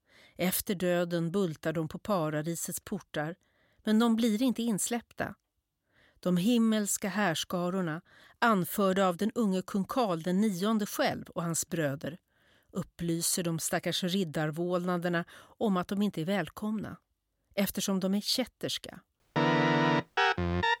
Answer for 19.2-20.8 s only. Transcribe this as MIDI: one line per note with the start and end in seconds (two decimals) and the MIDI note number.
19.36 19.99 50
19.36 19.99 52
19.36 19.99 59
19.36 19.99 70
20.17 20.32 67
20.17 20.32 70
20.17 20.32 78
20.17 20.32 80
20.17 20.32 88
20.38 20.61 41
20.63 20.74 70
20.63 20.74 81
20.63 20.74 82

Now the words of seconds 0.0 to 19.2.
Efter döden bultar de på paradisets portar, men de blir inte insläppta. De himmelska härskarorna, anförda av den unge kung Karl den nionde själv och hans bröder, upplyser de stackars riddarvålnaderna om att de inte är välkomna eftersom de är kätterska,